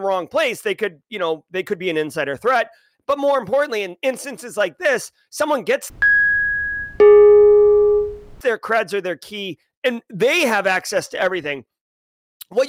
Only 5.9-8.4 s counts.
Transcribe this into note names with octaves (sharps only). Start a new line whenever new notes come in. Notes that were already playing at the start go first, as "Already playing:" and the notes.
G#6
G#4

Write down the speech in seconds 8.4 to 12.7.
their creds or their key and they have access to everything. What